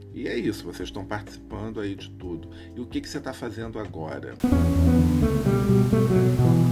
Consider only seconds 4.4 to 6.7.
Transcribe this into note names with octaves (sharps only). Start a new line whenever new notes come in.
B3
E2 C#4
E2
B3
D3
C#2 A3
B2 G3
B2 G3
B2 A3
F#3
B2
B2
E3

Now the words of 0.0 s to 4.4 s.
e é isso, vocês estão participando aí de tudo. E o que, que você está fazendo agora?